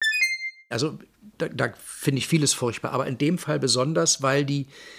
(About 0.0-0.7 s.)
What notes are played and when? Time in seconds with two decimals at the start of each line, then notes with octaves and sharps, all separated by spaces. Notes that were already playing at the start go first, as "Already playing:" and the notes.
0.02 A6
0.11 D#7
0.21 C7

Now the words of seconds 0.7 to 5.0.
Also da, da finde ich vieles furchtbar, aber in dem Fall besonders, weil die